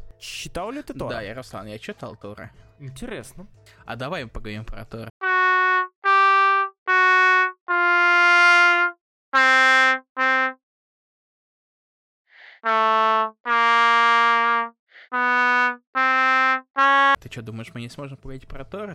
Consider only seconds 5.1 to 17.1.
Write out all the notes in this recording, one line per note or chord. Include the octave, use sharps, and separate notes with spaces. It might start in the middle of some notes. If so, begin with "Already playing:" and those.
F#4
G4
F#4
F4
C4
C4
A3
A#3
B3
C4
C#4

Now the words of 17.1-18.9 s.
Ты что, думаешь, мы не сможем поговорить про Тора?